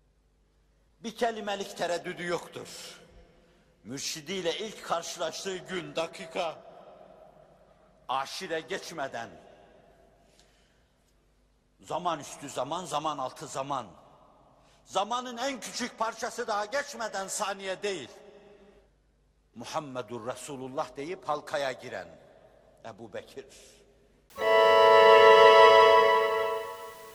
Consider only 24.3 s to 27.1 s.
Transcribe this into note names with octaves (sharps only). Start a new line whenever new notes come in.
A4 A#4 C#5 E5 B5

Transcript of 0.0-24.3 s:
Bir kelimelik tereddüdü yoktur. Mürşidiyle ilk karşılaştığı gün, dakika, aşire geçmeden Zaman üstü zaman, zaman altı zaman. Zamanın en küçük parçası daha geçmeden saniye değil. Muhammedur Resulullah deyip halkaya giren Ebu Bekir.